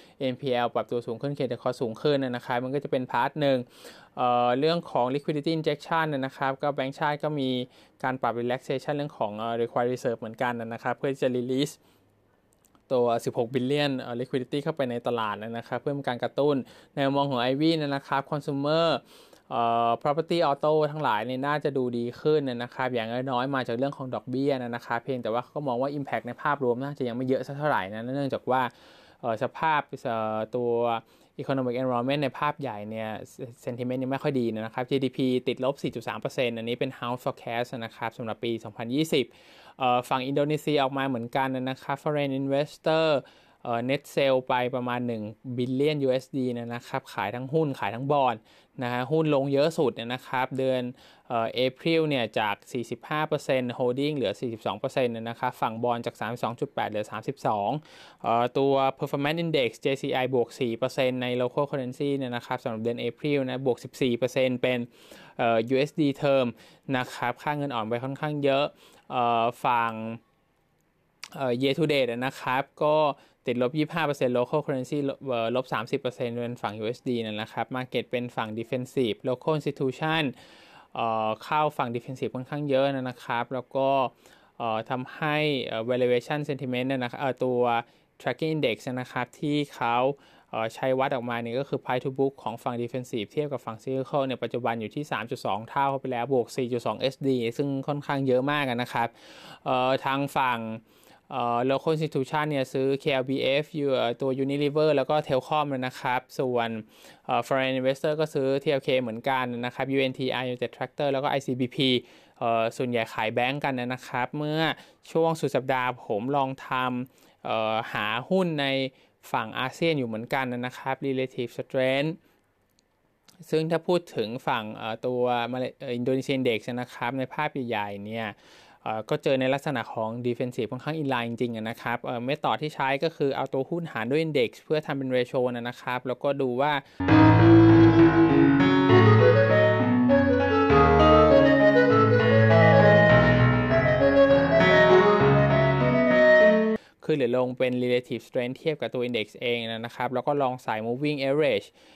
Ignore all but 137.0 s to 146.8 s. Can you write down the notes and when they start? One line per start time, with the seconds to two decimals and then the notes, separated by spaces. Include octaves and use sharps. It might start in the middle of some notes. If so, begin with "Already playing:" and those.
Already playing: F#2
137.08 A1 D#4
137.39 A1 E4
137.69 G#1
137.99 G#1
138.29 C#3
138.60 F#3
138.89 A2 F#4
139.04 G#4
139.19 A2 B4
139.34 C#5
139.50 F#3 D#5
139.80 B2
140.09 F#2 C#5
140.29 B4
140.40 C#4
140.49 A4
140.69 D#2 G#4
140.99 D#4
141.09 A4
141.30 C#3 C#5
141.44 D#5
141.59 G#3 D#5
141.75 B4
141.89 A2 A4
142.10 B4
142.19 A2
142.30 C#5
142.49 E3 E5
142.62 D#5
142.72 C#5
142.79 G#3 D#5
143.09 B1
143.40 B1
143.70 F#1 E5
143.84 D#5
144.00 C#3 C#5
144.14 C#5
144.30 E1 C#5
144.50 E5
144.60 F#3
144.70 D#5
144.89 G#3 F#4
145.04 G#4
145.20 C#2
145.35 D#5
145.50 F#3 E5
145.80 B3 D#5
145.93 E5
146.04 E5
146.07 F#3 D#5
146.40 A3